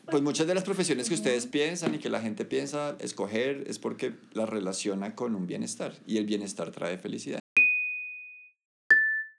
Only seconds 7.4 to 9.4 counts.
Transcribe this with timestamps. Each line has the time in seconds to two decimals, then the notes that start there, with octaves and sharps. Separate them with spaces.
7.57 D#7
8.91 A6